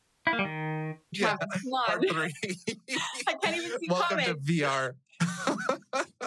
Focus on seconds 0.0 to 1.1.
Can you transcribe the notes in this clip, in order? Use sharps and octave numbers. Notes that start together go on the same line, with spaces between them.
E4
A#3
G3
D#3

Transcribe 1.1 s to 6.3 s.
Travis, yeah, come on. Part three. I can't even see Welcome comments. to VR.